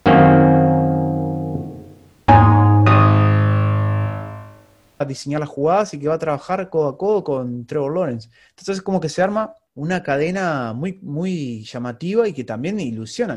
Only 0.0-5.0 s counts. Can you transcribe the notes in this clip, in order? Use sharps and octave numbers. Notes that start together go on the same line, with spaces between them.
F#2 D#3 A#3 C4 C#4
E2 G#2 C#5 G#5 A#5
G#1 D#6